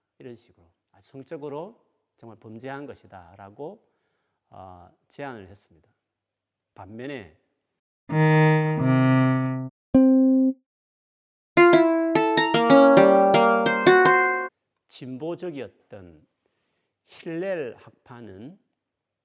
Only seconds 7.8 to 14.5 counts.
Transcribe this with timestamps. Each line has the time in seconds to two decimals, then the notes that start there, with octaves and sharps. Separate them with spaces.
8.12 D#3
8.79 C3
9.95 C4
11.57 F4
11.73 E4
12.15 A4
12.37 A#5
12.54 A#3
12.70 C#4
12.97 G3
13.34 A#3
13.66 C5
13.87 F#4
14.05 C5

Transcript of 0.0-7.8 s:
이런 식으로 성적으로 정말 범죄한 것이다라고 어, 제안을 했습니다. 반면에